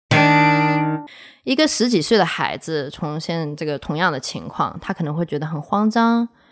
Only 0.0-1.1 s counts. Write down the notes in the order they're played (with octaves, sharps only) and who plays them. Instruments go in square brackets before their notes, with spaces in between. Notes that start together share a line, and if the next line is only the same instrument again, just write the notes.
[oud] D#3 [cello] D4